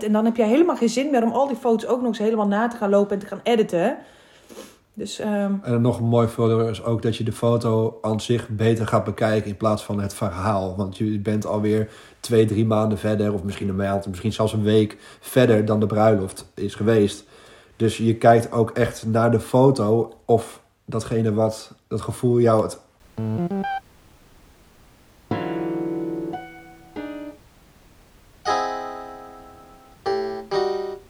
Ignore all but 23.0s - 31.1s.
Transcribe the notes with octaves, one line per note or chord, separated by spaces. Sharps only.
A2
F3
G3
G5
D3 E3 F#3 C#4 D#4 F4
F#5
D4 D#4 G#4
C4 E4 G#4 D#5 F#5
A2 G4
G3 D#4 F#4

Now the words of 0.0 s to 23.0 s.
En dan heb je helemaal geen zin meer om al die foto's ook nog eens helemaal na te gaan lopen en te gaan editen. Dus ehm, En nog een mooi voordeel is ook dat je de foto aan zich beter gaat bekijken in plaats van het verhaal. Want je bent alweer twee, drie maanden verder, of misschien een maand, misschien zelfs een week verder dan de bruiloft is geweest. Dus je kijkt ook echt naar de foto of datgene wat dat gevoel jou het